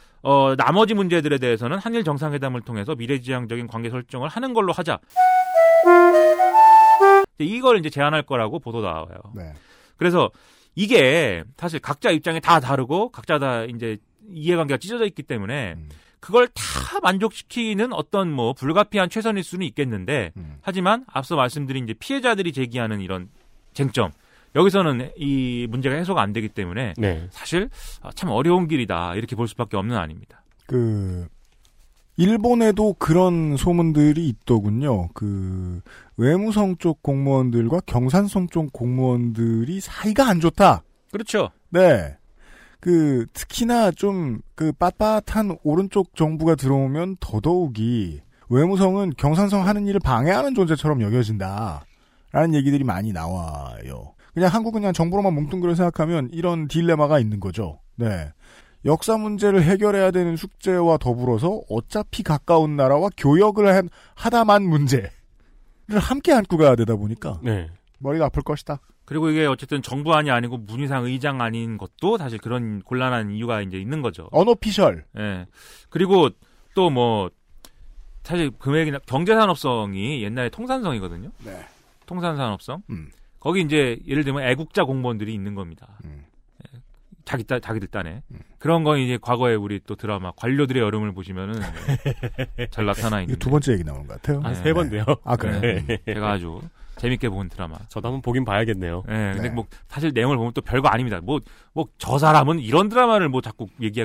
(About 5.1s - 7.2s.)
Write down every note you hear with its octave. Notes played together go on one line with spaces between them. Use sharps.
F#5
E5
F4
D#5
F#5
A5
G4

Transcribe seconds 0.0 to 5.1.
어 나머지 문제들에 대해서는 한일 정상회담을 통해서 미래지향적인 관계 설정을 하는 걸로 하자.